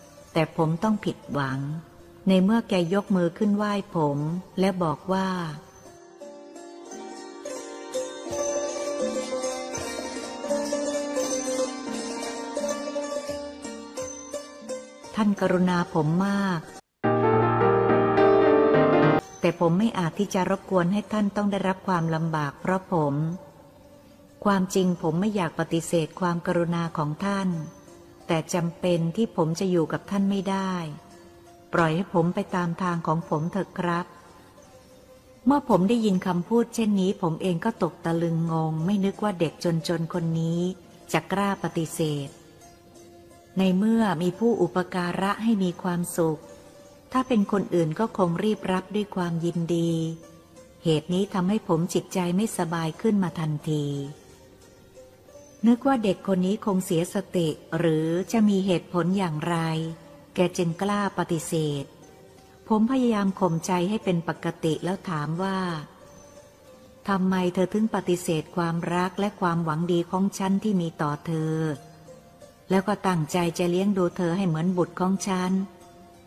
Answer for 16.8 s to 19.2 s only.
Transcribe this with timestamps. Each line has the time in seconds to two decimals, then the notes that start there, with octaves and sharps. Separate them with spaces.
17.04 A#2 D#4 G4
17.23 F4 A4
17.33 A#1
17.41 F4 A4
17.61 G3 G4 A#4
17.89 A#1 D#4 G4
18.17 A3 D#4 G4
18.41 D#4
18.45 A3 D4
18.74 D#3 C4 D#4
18.93 D4 F4
19.02 D#3